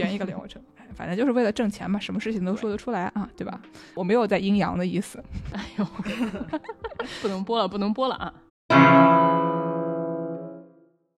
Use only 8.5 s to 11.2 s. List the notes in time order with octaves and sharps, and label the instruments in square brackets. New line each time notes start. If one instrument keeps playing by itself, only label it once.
[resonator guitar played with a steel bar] C#3 E3 F3 E4